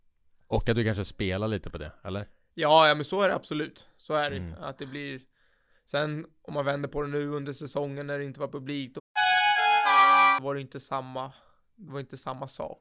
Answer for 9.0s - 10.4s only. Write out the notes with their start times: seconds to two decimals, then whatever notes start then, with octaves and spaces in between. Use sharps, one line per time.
9.16 F#5 G#5
9.55 A4 F5 G#5
9.84 C#4 G5 B5 D6